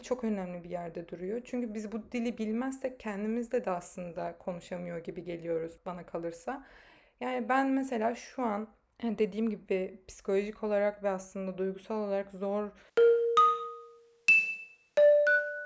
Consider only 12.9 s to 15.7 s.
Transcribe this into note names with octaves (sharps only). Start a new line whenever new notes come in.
A#4
D#6
E7
D5
F#6